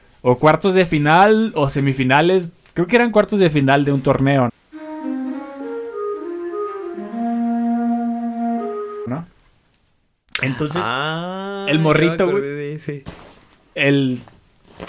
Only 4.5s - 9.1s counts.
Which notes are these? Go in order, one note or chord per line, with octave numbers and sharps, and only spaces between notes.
D#4
C4
D#4
C#4
A#4
G#4
D#4
F4
G#4
G4
F4
G#3
A#3
A#3
G#4
G#4